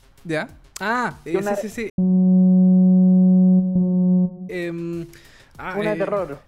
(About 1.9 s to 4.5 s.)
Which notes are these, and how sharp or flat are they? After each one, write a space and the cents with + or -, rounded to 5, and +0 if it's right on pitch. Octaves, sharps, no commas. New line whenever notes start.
F#3 -5
F#3 -30